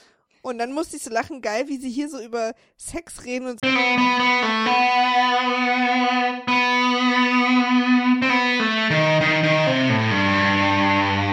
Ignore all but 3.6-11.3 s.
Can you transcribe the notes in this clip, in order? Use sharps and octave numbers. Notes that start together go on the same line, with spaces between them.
C4
B3
B3
B3
A3
B3
B3
C4
B3
A3
D#3
D#3
D#3
C3
A2
G2